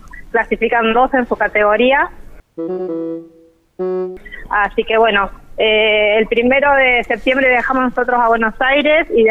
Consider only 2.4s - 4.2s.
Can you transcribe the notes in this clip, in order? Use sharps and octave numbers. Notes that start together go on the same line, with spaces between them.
E3
F#3
F#3
E3
F#3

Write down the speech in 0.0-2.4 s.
clasifican dos en su categoría,